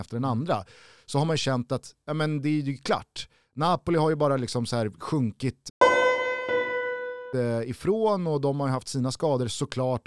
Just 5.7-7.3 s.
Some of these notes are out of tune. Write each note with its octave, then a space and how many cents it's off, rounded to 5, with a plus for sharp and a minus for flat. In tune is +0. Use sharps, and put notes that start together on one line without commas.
B4 +45
B4 +5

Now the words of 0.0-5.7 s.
efter den andra. Så har man ju känt att ja, men det är ju klart. Napoli har ju bara liksom så här sjunkit